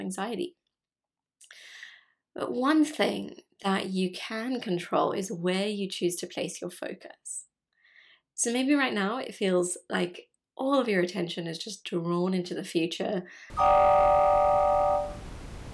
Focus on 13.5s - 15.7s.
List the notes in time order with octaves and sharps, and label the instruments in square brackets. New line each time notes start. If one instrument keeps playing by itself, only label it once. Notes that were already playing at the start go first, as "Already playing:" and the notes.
[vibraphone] D5 F#5 G5 A#5 D6 D#6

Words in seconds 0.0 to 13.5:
anxiety. But one thing that you can control is where you choose to place your focus. So maybe right now it feels like all of your attention is just drawn into the future